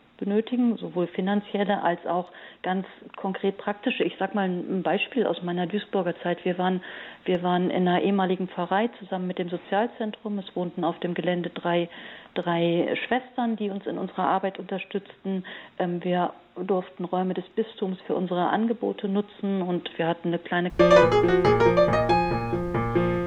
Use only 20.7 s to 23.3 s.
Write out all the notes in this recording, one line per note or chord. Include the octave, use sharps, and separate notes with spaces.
F3 D5
D5
B4
A#2
G#4
F3
F#4
A#2 G#4
A#4
F3
D5
A#2
D#5
F3 G#5
A#2
F3
A#2
F3